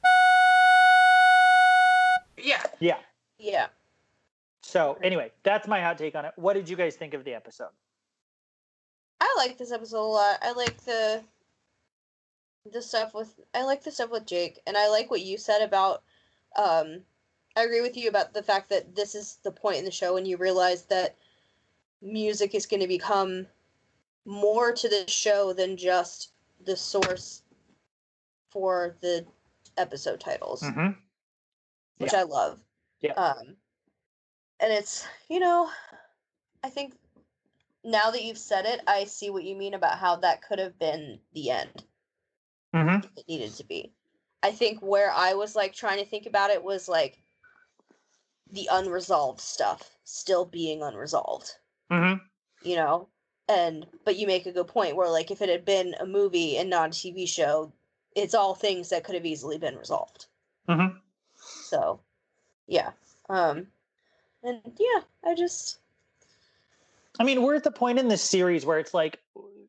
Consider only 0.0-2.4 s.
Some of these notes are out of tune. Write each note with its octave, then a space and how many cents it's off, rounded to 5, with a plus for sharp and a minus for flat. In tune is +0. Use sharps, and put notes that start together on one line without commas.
F#5 -10